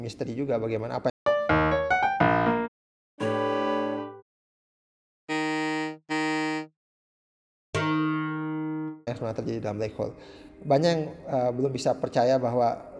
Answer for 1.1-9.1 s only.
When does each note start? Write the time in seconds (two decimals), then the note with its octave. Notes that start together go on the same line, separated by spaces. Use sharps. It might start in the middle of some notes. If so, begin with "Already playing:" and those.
1.26 D5
1.49 D#2
1.71 C#5
1.90 F#5
2.03 G5
2.20 A#1
2.46 A#3
3.21 A2 D4 G4 B4 C#5
5.30 D#3
6.10 D#3
7.75 D#3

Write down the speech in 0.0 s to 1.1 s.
misteri juga bagaimana apa